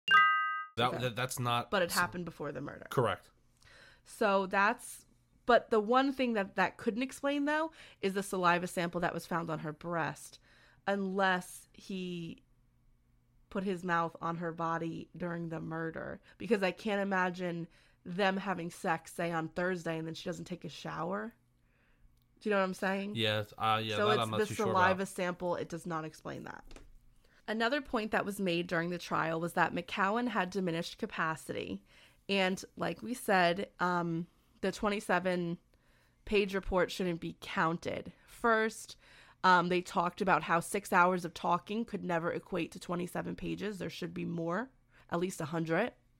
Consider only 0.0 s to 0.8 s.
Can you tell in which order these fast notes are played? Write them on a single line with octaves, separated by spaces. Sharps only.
F7 G6 D#6 B6